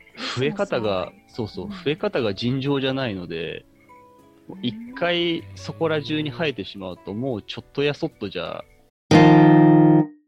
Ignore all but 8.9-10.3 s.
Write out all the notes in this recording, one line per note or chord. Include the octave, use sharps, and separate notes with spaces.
D#3 F3 F4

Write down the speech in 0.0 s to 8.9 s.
増え方が、そうそう、増え方が尋常じゃないので、もう一回そこら中に生えてしまうと、もうちょっとやそっとじゃ